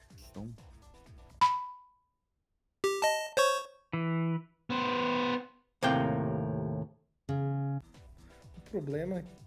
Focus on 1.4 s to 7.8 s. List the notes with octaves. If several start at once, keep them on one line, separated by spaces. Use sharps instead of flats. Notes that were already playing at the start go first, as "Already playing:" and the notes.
B5
G4
D#5 A5
C5 C#5 C#6
E3
B3 C5
D#2 A2 C3 A#3 G5
C#3